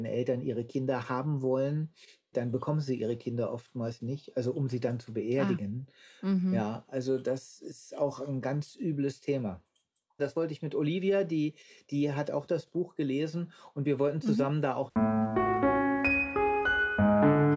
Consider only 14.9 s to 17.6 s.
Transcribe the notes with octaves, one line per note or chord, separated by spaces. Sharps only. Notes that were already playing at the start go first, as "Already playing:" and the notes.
A2
F#4
C#4
D#7
G#4
F#6
G#2
D3